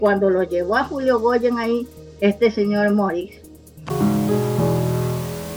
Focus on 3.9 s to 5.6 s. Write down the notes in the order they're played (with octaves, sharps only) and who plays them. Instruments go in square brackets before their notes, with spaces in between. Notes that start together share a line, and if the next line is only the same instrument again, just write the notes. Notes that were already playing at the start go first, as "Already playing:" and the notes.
Already playing: [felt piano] E2 F#4 [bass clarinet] C#3
[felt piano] G#2
[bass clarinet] B2 [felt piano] G#4
[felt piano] E2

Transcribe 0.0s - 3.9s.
cuando lo llevó a Julio Goyen ahí, este señor Morris,